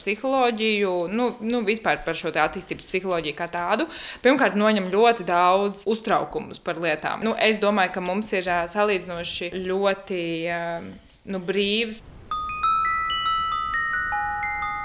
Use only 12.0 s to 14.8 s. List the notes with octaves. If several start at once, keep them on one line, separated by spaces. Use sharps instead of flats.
D#6
D#7
E6
B6
F#7
E6
D#6
A#6
F#6
G#5
C7
D#6